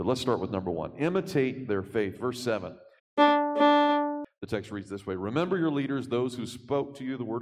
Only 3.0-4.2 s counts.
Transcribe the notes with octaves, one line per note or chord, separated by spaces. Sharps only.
D4
D4